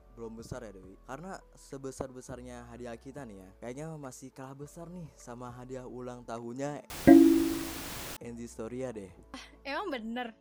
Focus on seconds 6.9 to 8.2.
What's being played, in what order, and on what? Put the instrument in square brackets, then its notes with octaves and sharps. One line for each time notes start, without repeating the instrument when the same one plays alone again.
[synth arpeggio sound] C#4 E4 F4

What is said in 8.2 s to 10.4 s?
Enzi Storia deh. Ah, emang bener.